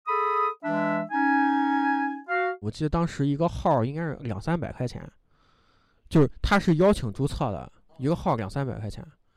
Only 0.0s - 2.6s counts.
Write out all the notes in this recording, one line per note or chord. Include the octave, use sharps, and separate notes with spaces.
G#4 A4 B5 D#6
E3 G#3 D4 E5
C#4 D#4 G#5
F#4 F5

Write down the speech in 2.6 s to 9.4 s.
我记得当时一个号应该是两三百块钱，就是他是邀请注册的，一个号两三百块钱。